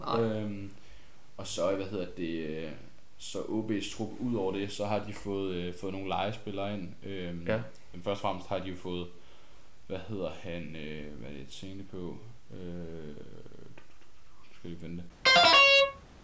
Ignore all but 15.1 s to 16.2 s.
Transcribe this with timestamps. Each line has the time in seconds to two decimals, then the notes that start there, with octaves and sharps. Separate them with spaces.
15.26 C5
15.36 F5
15.45 E4
15.54 C#5